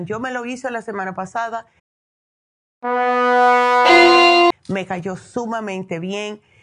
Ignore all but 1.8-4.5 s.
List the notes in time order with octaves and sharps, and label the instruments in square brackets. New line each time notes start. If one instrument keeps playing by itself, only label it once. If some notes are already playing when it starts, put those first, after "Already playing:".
[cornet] B3
[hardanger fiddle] F4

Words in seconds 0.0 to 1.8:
Yo me lo hice la semana pasada,